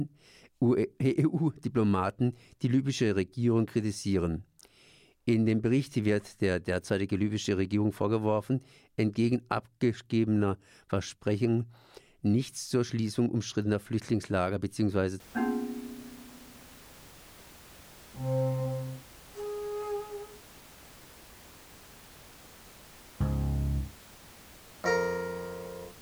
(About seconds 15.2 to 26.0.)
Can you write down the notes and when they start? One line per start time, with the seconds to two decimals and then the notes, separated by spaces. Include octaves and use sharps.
15.35 A#3 B3 C#4 F4 G#4
18.15 C3 C4
19.36 G#4
23.20 C#2 G#2
24.84 F2 A#4 A#5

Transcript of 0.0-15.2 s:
EU-Diplomaten die libysche Regierung kritisieren. In dem Bericht wird der derzeitige libysche Regierung vorgeworfen, entgegen abgegebener Versprechen nichts zur Schließung umstrittener Flüchtlingslager bzw.